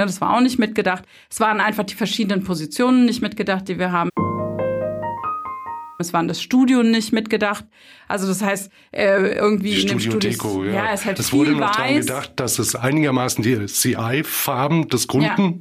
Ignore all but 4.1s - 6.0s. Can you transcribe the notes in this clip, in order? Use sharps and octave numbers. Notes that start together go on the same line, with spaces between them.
G#1 G#2 F3 A#3 F4 C6
D#5
C5
D#5
A#5
C6
D#6
C6
A#5